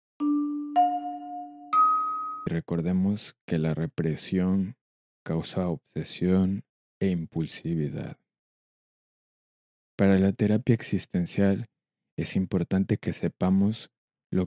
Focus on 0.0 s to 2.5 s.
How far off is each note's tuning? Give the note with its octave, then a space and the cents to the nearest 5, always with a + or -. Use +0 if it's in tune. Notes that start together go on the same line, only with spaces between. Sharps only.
D4 -5
F5 +40
D#6 +25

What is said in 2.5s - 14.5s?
recordemos que la represión causa obsesión e impulsividad. Para la terapia existencial es importante que sepamos lo